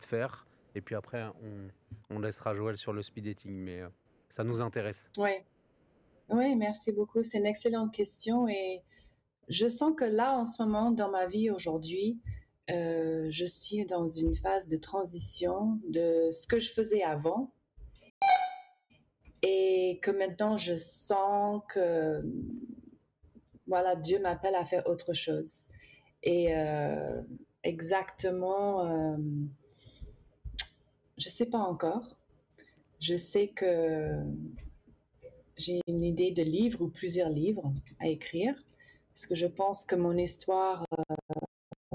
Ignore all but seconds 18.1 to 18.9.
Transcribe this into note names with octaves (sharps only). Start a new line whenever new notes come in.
G5
F#5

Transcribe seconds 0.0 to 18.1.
de faire? Et puis après, on, laissera Joël sur le speed dating. Mais, euh. Ça nous intéresse. Oui. Oui, merci beaucoup. C'est une excellente question et je sens que là, en ce moment, dans ma vie aujourd'hui, euh, je suis dans une phase de transition de ce que je faisais avant